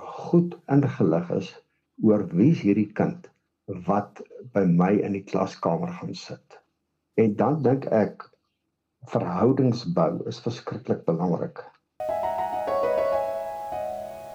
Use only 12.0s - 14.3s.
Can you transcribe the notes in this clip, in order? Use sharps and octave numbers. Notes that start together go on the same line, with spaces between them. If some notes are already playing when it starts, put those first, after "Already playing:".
Already playing: D#5 F#5
E5 G#5
F#5 A#5
F#5 A#5
D#5 F#5
C#5 E5
B4 D#5
C#5 E5
E5 G#5
D#5 F#5